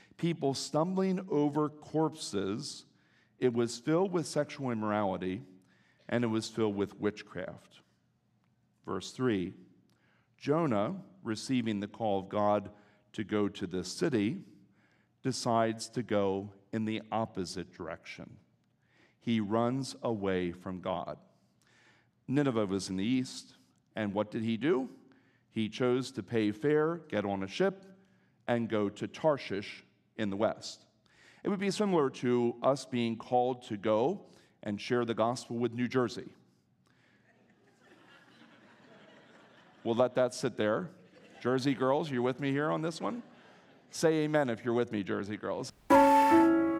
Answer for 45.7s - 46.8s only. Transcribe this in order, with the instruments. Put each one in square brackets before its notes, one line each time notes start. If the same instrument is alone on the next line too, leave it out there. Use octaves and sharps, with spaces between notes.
[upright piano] C#4 [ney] B5
[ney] A5
[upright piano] E4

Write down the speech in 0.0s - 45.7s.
people stumbling over corpses. It was filled with sexual immorality, and it was filled with witchcraft. Verse 3 Jonah, receiving the call of God to go to this city, decides to go in the opposite direction. He runs away from God. Nineveh was in the east, and what did he do? He chose to pay fare, get on a ship, and go to Tarshish in the west. It would be similar to us being called to go and share the gospel with New Jersey. We'll let that sit there. Jersey girls, you with me here on this one? Say amen if you're with me, Jersey girls.